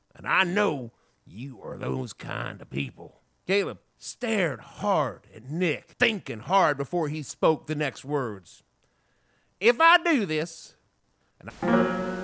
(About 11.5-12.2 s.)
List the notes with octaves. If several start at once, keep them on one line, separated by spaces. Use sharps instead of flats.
F3
A#3
F#3